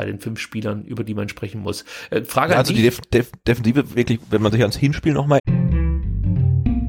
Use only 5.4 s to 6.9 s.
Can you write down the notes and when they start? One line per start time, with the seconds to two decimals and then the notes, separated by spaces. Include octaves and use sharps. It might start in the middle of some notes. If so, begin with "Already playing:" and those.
5.47 A2 C3 D#3 F3
5.68 C#2 E3
6.03 G1
6.23 G2 F3
6.36 F#2 C3
6.66 B1 A2 A#3 B3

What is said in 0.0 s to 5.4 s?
den fünf Spielern, über die man sprechen muss. Äh, Frage ja, also die Def Def Defensive wirklich, wenn man sich ans Hinspiel nochmal